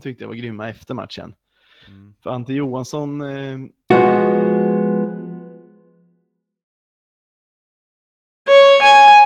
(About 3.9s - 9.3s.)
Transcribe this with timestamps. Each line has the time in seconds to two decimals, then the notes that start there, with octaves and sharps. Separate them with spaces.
3.91 F3 G#3 B3 F#4
8.48 C#5
8.82 G#5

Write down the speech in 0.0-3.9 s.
tyckte jag var grymma efter matchen. Mm. För Ante Johansson, eh,